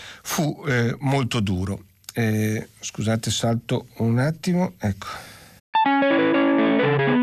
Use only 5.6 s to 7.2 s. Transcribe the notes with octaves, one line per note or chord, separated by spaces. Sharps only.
A5
C#4 G#5
C#5
E4
B4
C#4 C#5
A3
B4
C#3 A4
G#4
B3